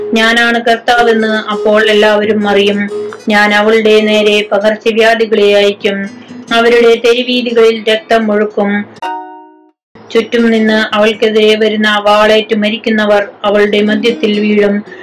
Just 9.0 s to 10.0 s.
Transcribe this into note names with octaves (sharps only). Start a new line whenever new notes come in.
D#4 F#4 F#5 A#5